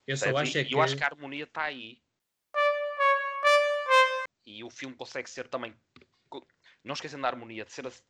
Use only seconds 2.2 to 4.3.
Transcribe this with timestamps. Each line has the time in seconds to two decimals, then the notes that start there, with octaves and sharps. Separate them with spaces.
2.55 D5
2.99 C#5
3.44 D5
3.89 C5